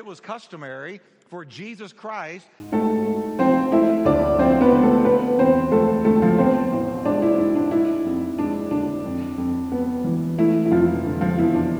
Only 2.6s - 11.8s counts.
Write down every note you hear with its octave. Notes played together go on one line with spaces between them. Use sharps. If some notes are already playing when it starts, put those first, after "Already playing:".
Already playing: G#2
G#2 A3 A4
A3
F3 C4 C5
A3 E4 E5
D2 D4 D5
F3 C4 C5
B3 B4
D3
A3 A4
B3 B4
E2 C4 C5
F3 A3 A4
D3 A3 A4
F3 F4
B3 C4 C5
A1
G#3 D4 D5
E4
G#2 E4
D4
D4 E4
F2
G#3 D4
D3 D4
F2
F2
B3
E3
A3 E4
E4
F1 F3 F4
D3
F3 F4
E2 E4
D4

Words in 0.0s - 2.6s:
was customary for Jesus Christ